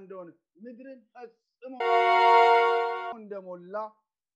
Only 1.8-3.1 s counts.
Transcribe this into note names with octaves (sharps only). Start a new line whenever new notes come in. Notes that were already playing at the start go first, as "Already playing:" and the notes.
Already playing: F#4 A#4 F5